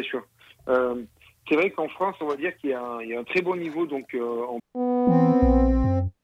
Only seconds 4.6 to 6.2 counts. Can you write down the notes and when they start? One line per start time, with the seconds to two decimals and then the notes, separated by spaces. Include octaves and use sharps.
4.77 B3
5.07 E3 C4
5.42 A#1
5.84 F#2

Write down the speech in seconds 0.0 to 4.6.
sûr. c'est vrai qu'en France, on va dire qu'il y, y, a un très bon niveau donc en